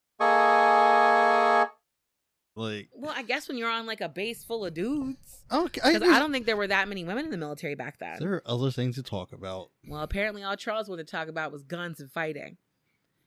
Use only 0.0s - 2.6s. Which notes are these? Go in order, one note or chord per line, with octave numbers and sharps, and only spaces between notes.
A#3 G#4 A4 D#5 G#5 C#6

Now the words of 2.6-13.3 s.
Like, Well, I guess when you're on like a base full of dudes. okay, I, Because I don't think there were that many women in the military back then. there are other things to talk about. Well, apparently all Charles wanted to talk about was guns and fighting.